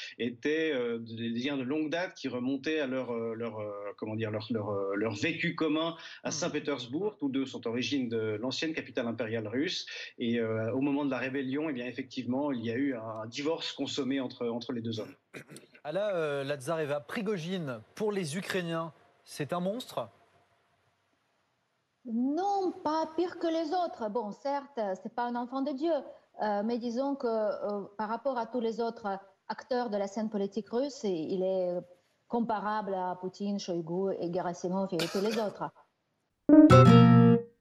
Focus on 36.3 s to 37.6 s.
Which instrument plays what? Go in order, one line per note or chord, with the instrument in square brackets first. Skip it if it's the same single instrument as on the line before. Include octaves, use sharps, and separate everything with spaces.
[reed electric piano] D4 D#4
[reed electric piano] B2 E6 [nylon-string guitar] F#4 G4 C5
[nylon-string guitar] F3 A#3 A#4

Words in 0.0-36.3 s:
étaient euh, des liens de longue date qui remontaient à leur, leur comment dire, leur, leur, vécu commun à hmm. Saint-Pétersbourg. Tous deux sont origines de l'ancienne capitale impériale russe. Et au moment de la rébellion, eh bien, effectivement, il y a eu un divorce consommé entre, entre les deux hommes. Ala Lazareva, Prigogine, pour les Ukrainiens, c'est un monstre? Non, pas pire que les autres. Bon, certes, c'est pas un enfant de Dieu, euh, mais disons que euh, par rapport à tous les autres acteurs de la scène politique russe, il est comparable à Poutine, Shoigu et Gerasimov et tous les autres.